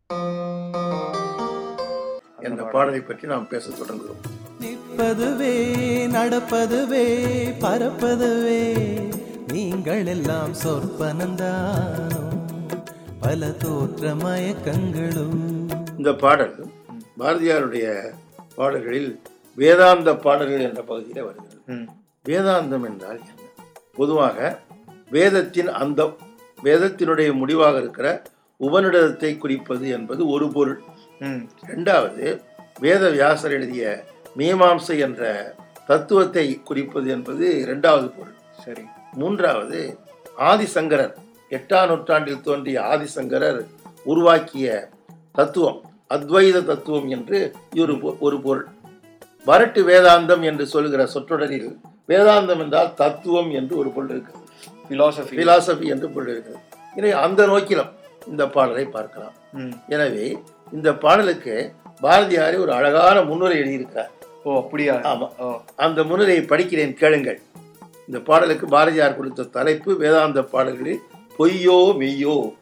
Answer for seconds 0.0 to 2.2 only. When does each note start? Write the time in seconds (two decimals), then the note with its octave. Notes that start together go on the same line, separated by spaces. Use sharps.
0.10 F3
0.74 F3
0.91 D#3
1.14 G4
1.39 A#3
1.78 C5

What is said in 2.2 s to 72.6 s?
என்ற பாடலை. பற்றி நாம் பேசத் தொடங்குகிறோம். நிற்பதுவே நடப்பதுவே பறப்பதுவே நீங்கள் எல்லாம் சொற்பனந்தானோ பல தோற்ற மயக்கங்களும் இந்த பாடல் பாரதியாருடைய பாடல்களில் வேதாந்த பாடல்கள் என்ற பகுதியில் வருகிறது. வேதாந்தம் என்றால் என்ன? பொதுவாக வேதத்தின் அந்தம் வேதத்தினுடைய முடிவாக இருக்கிற உபநிடதத்தை குறிப்பது என்பது ஒரு பொருள். இரண்டாவது வேத வியாசர் எழுதிய மீமாம்சை என்ற தத்துவத்தை குறிப்பது என்பது இரண்டாவது பொருள். சரி. மூன்றாவது ஆதிசங்கரர் எட்டாம் நூற்றாண்டில் தோன்றிய ஆதிசங்கரர் உருவாக்கிய தத்துவம் அத்வைத தத்துவம் என்று ஒரு ஒரு பொருள். வரட்டு வேதாந்தம் என்று சொல்கிற சொற்றொடரில் வேதாந்தம் என்றால் தத்துவம் என்று ஒரு பொருள் இருக்கிறது பிலாசபி பிலாசபி என்று பொருள் இருக்கிறது எனவே அந்த நோக்கிலும் இந்த பாடலை பார்க்கலாம். எனவே இந்த பாடலுக்கு பாரதியாரே ஒரு அழகான முன்னுரை எழுதியிருக்கிறார். ஓ அப்படியா? ஆமா. அந்த முன்னுரையை படிக்கிறேன் கேளுங்கள். இந்த பாடலுக்கு பாரதியார் கொடுத்த தலைப்பு வேதாந்த பாடல்களில் பொய்யோ மெய்யோ